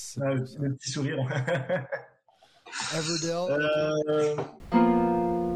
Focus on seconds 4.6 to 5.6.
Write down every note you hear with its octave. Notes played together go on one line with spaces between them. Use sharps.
F3 A#3 B3 F4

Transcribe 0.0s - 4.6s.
Ah, le, le petit sourire. Euh,